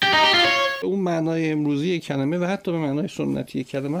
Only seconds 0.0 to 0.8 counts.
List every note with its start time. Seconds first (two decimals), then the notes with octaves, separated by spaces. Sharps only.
0.03 G4
0.13 D#4
0.24 G4
0.34 F4
0.45 C#5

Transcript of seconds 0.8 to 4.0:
اون معنای امروزی کلمه و حتی به معنای سنتی کلمه